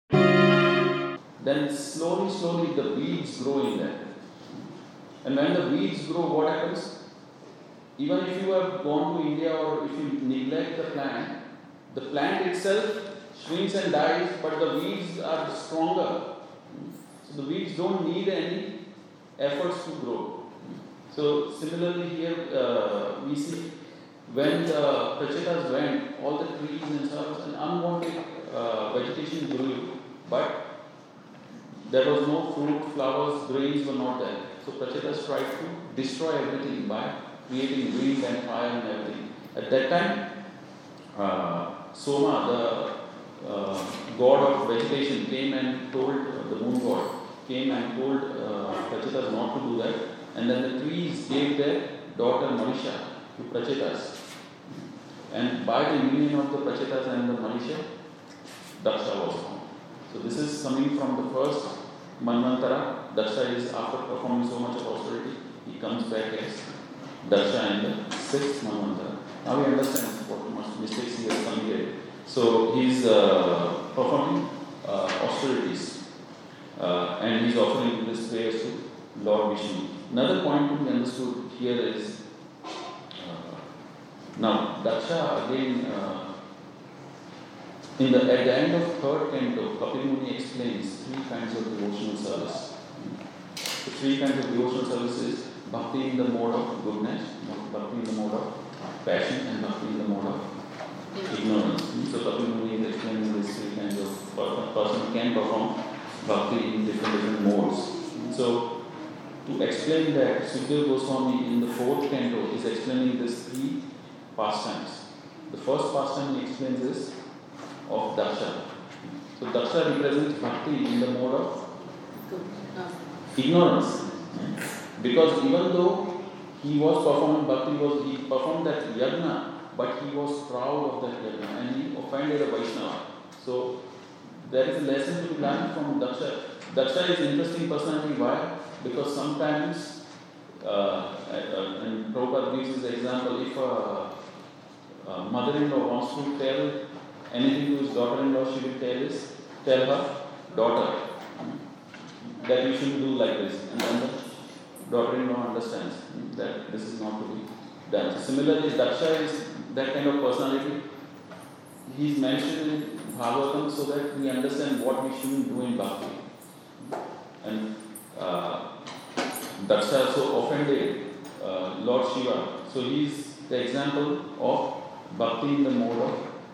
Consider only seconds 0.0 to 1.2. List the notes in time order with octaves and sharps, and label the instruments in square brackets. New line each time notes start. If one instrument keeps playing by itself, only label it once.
[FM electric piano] D3 G3 F#4 [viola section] C#4 F4 D#5